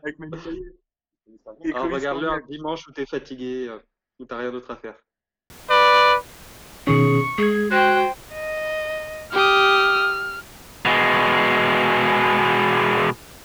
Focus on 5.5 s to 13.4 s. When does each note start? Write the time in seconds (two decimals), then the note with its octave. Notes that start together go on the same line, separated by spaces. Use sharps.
5.68 B4 D5
6.87 B2 D#3 C#4 G#4 C#6
7.38 G#3 G#4 G#6
7.71 F#4 C5 G5 F#6
8.34 D#5
9.33 G4 D#6 F6
10.85 B2 G#3